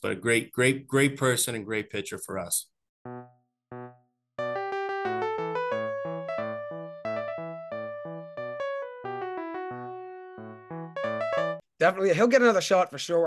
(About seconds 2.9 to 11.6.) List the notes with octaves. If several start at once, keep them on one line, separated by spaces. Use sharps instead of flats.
B2
B2
B2 D5
G4
G4
G4
A2 F#4
A4
E3 A4
B4
A2 C#5
E3
E5
A2 D5
E3
A2 E5
D5
E5
E3
A2 D5
E3
B2 D5
C#5
B4
B2 G4
F#4
E4
F#4
B2
A2
E3
C#5
A2 D5
E5
C#5
E3 D5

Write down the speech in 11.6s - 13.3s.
Definitely, he'll get another shot for sure.